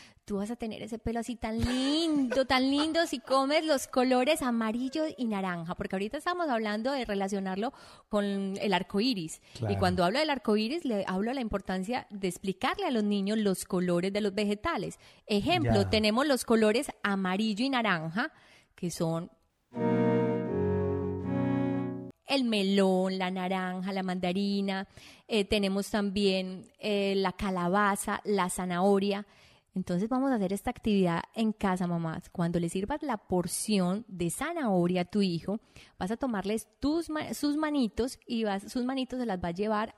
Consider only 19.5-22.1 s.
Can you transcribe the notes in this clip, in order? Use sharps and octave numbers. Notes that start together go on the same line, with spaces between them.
B2 F#3 A#3 D#4 A#4
F#2 C#3 F#3
B2 F#3 C#4